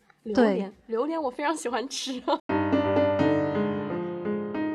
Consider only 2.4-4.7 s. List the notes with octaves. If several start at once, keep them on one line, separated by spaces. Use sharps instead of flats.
G2 D#4
D4
G2
D4
D3 D#4
G#3
F3
G#3
D#4